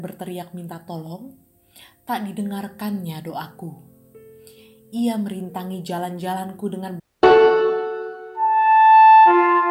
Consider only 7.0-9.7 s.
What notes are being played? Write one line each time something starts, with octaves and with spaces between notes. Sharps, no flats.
F#4 A4
A5
F4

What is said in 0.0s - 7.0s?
berteriak minta tolong, tak didengarkannya doaku. Ia merintangi jalan-jalanku dengan